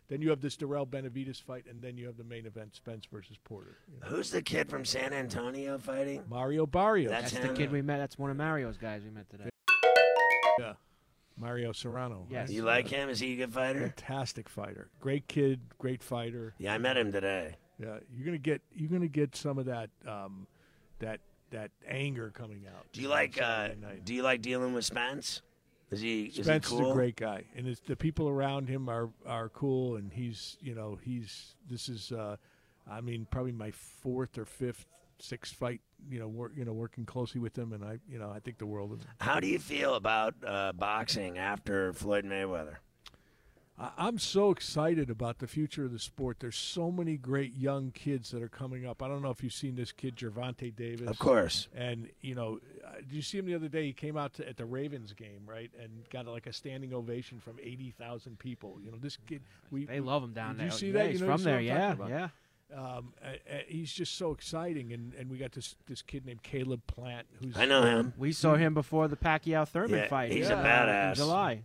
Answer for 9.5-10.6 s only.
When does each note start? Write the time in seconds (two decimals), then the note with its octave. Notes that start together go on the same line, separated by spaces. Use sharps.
9.68 C#6 F#6 E7
9.83 A#4 B4 E5 F#5
9.96 B4 D5 E5 F#6 E7 G7
10.16 A#5 A#6
10.30 C#7 D7
10.43 D#5 F5 A#5 C#6